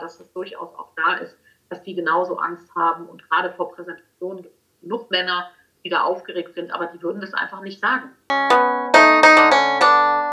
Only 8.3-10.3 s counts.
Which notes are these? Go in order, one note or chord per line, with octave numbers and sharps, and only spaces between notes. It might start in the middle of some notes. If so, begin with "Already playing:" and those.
Already playing: G#3 C#4
B3
A3 D#4
D#4
D3
C#4
B3 D4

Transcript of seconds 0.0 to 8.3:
dass es durchaus auch da ist, dass die genauso Angst haben und gerade vor Präsentationen gibt es genug Männer, die da aufgeregt sind, aber die würden das einfach nicht sagen.